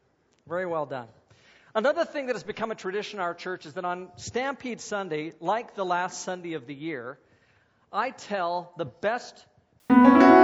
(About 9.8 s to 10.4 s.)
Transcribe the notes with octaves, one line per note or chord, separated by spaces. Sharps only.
B3
C#4
E4
F#4